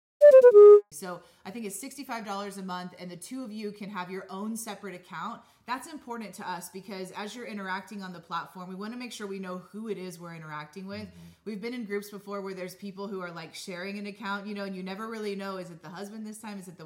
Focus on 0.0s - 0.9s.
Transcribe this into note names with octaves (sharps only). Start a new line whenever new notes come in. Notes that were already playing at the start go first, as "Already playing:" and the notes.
D5
C5
B4
G#4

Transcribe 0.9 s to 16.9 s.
So I think it's $65 a month, and the two of you can have your own separate account. That's important to us because as you're interacting on the platform, we want to make sure we know who it is we're interacting with. Mm-hmm. We've been in groups before where there's people who are like sharing an account, you know, and you never really know is it the husband this time, is it the